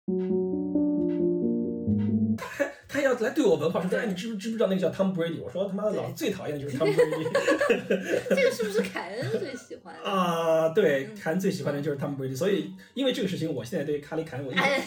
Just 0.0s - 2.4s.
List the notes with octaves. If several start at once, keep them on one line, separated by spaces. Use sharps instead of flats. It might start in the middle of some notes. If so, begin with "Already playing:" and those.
F#3
F#3
D4
D4
F3
F3
A#3
A#3
G#2
A3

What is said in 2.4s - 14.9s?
他还他要来对我文化说，哎，你知不知不知道那个叫 Tom Brady？我说他妈的，老子最讨厌的就是 Tom Brady 这个是不是凯恩最喜欢？啊，对，嗯。凯恩最喜欢的就是 Tom Brady，所以因为这个事情，我现在对卡里凯恩我意哎。